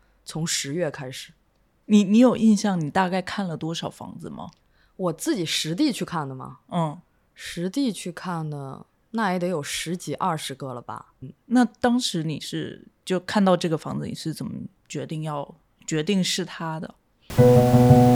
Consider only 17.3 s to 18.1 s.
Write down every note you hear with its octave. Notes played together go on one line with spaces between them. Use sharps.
B2 B4
B2
B2
B2